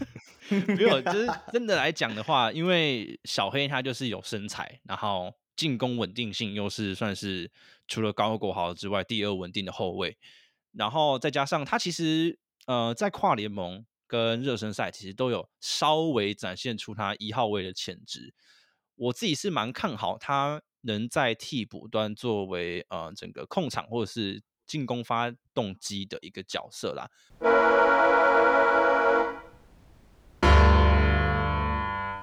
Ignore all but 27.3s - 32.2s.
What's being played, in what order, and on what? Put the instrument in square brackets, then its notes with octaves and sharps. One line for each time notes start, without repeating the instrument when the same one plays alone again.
[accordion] A#3 C#4 E4 A#4 B4
[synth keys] D2 F4 [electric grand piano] G2